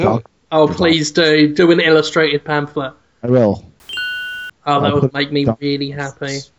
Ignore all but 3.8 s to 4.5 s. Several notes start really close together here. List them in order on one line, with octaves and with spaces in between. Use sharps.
G7 F7 F#6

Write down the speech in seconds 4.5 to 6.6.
Oh, that I'll would make me really happy.